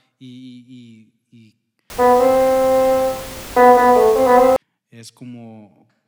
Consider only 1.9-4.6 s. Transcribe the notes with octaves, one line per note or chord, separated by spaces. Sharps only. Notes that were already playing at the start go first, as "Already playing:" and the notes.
B3
C4
B3
B3
A3
C4
B3
C4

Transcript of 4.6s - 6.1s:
es como,